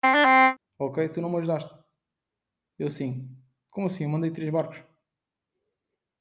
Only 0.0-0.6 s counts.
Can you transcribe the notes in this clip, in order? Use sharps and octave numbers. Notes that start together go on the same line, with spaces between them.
C4
D4
C4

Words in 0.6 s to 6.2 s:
ok, tu não me ajudaste. Eu sim. Como assim? Eu mandei três barcos.